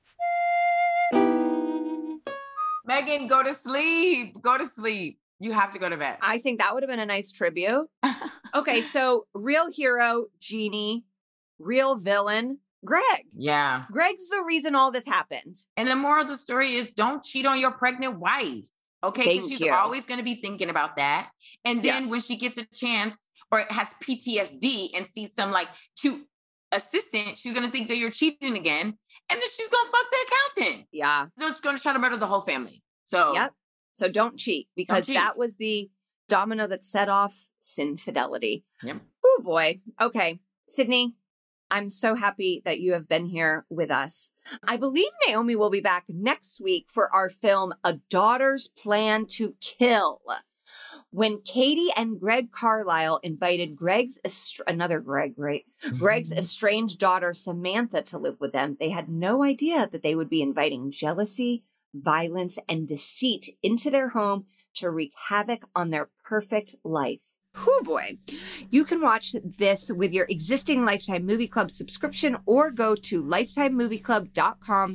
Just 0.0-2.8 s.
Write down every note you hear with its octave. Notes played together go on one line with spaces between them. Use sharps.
F5
B3 D#4 E4 G4
C#5
D#6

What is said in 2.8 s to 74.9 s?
Megan, go to sleep. Go to sleep. You have to go to bed. I think that would have been a nice tribute. okay, so real hero, Jeannie, real villain, Greg. Yeah. Greg's the reason all this happened. And the moral of the story is don't cheat on your pregnant wife. Okay. She's you. always going to be thinking about that. And then Yes. when she gets a chance or has PTSD and sees some like cute assistant, she's going to think that you're cheating again. And then she's going to fuck the accountant. Yeah. They're just going to try to murder the whole family. So, Yep. So don't cheat because cheat. that was the domino that set off sin fidelity. Yep. Oh boy. Okay. Sydney, I'm so happy that you have been here with us. I believe Naomi will be back next week for our film, A Daughter's Plan to Kill. When Katie and Greg Carlisle invited Greg's, another Greg, right? Greg's estranged daughter, Samantha, to live with them, they had no idea that they would be inviting jealousy, violence, and deceit into their home to wreak havoc on their perfect life. Whew boy. You can watch this with your existing Lifetime Movie Club subscription or go to lifetimemovieclub.com